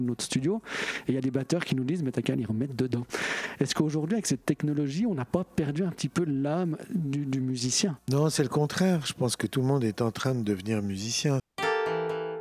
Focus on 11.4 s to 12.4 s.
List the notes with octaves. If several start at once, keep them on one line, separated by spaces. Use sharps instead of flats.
A#3 G4 A4
E3
E3